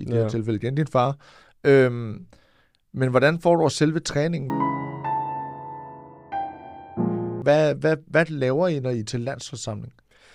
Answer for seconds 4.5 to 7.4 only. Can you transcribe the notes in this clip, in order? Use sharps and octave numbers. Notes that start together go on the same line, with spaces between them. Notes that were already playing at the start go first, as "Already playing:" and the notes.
Already playing: C#3 E3 G#3 C#4 A#5
B5
A5
G5
A#2 F3 G#3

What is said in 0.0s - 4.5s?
det her Ja. tilfælde igen din far. Øhm, men hvordan får du også selve træningen?